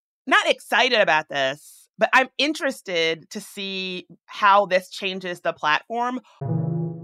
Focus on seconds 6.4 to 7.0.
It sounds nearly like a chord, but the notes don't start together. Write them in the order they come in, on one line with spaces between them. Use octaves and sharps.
C#3 A#2 E3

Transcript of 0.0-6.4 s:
not excited about this, but I'm interested to see how this changes the platform.